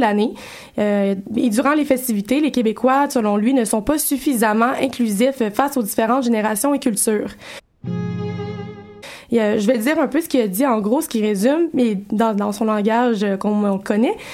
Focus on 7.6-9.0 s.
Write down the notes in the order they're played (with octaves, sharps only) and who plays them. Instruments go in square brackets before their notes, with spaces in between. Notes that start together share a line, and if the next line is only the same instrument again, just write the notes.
[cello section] F2 G#2 G#4 [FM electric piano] B2 F3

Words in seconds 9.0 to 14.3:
Euh, je vais dire un peu ce qu'il a dit, en gros, ce qui résume, mais dans, dans son langage euh, qu'on on connaît.